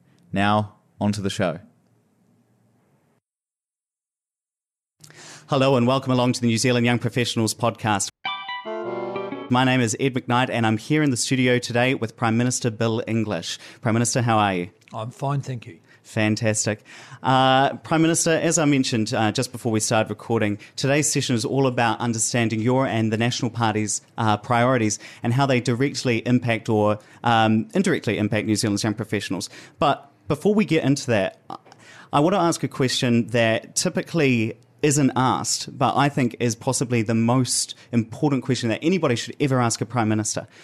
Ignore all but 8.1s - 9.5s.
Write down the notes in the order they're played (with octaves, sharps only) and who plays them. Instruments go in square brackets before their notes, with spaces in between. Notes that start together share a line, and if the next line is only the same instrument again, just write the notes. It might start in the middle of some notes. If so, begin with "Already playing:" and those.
[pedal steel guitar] G5 B5 D6
B5
[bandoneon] A3 [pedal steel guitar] F4
[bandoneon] B2 G3
[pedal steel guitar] G4
[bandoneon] B2 [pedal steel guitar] C#4 A4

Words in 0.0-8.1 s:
Now on to the show. Hello and welcome along to the New Zealand Young Professionals podcast.